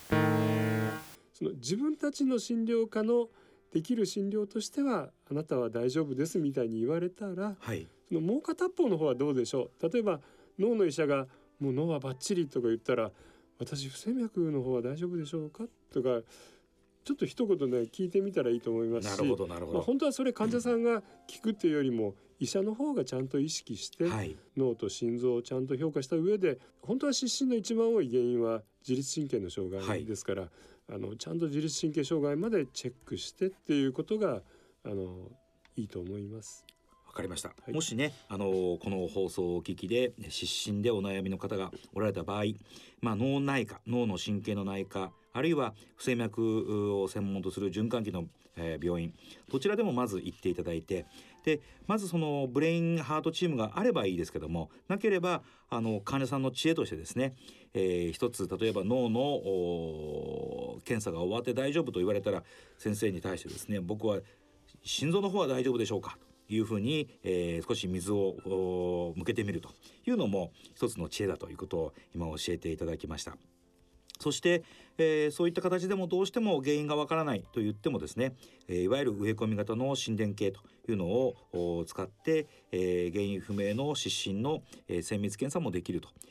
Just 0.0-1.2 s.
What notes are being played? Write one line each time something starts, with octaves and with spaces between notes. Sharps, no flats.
A2 D#3